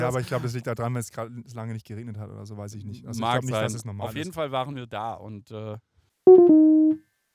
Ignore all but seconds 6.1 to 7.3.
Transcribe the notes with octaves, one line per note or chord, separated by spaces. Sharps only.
F#4
F4
D#4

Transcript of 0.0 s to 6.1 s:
Ja, was. aber ich glaube, das liegt daran, weil es gerade lange nicht geregnet hat oder so, weiß ich nicht. Also Mag ich glaube nicht, sein. dass es normal Auf jeden ist. Fall waren wir da und äh,